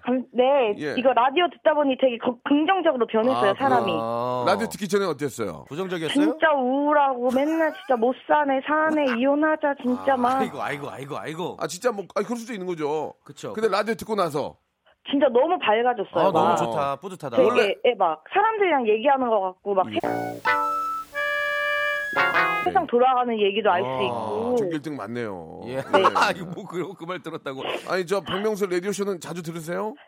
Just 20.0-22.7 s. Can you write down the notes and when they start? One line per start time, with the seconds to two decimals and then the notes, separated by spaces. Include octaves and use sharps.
20.04 A#1 F#5
20.45 D4 B4 A5 E6
21.15 D5 G#6
22.16 C#3 F3 F#4 F5
22.34 E3 F3 F#4 G#4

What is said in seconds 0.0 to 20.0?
감- 네, 예. 이거 라디오 듣다 보니 되게 거- 긍정적으로 변했어요, 아, 사람이. 어. 라디오 듣기 전에 어땠어요? 부정적이었어요? 진짜 우울하고 맨날 진짜 못 사네, 사네, 이혼하자, 진짜 막. 아이고 아이고 아이고 아이고. 아, 진짜 뭐, 아, 그럴 수도 있는 거죠. 그쵸. 근데 라디오 듣고 나서. 진짜 너무 밝아졌어요. 아, 너무 막. 좋다. 뿌듯하다. 되게 예, 막 사람들이랑 얘기하는 것 같고 막 예.